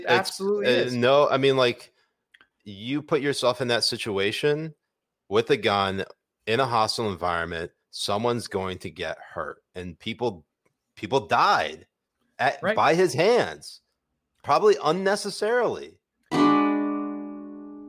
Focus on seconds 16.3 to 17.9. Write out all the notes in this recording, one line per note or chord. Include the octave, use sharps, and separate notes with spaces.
G#3 D4 F#4 B5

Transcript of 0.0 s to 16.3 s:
it absolutely uh, is. no i mean like you put yourself in that situation with a gun in a hostile environment someone's going to get hurt and people people died at, Right. by his hands probably unnecessarily